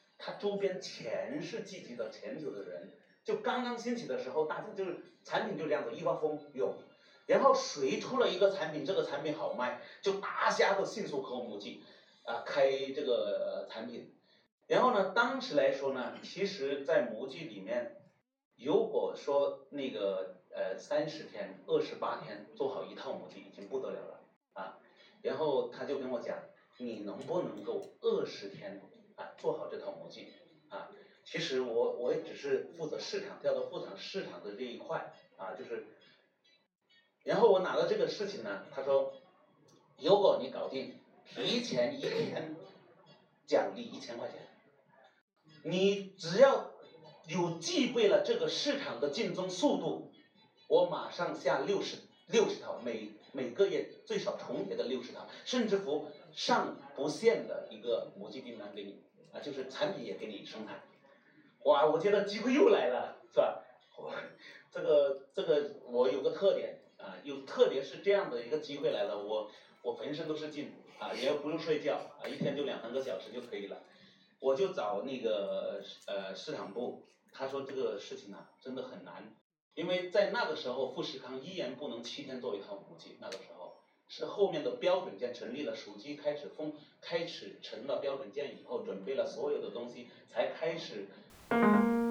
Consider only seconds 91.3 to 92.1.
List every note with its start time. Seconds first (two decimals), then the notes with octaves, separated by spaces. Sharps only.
91.51 A#3
91.62 G#3
91.74 A#3